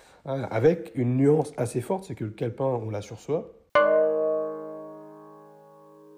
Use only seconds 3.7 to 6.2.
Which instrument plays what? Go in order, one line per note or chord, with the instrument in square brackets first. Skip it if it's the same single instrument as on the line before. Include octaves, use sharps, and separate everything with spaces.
[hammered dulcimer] D#3 G#3 C#5 [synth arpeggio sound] D5 C6 F#6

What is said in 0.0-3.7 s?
hein, avec une nuance assez forte, c'est que le calepin, on l'a sur soi,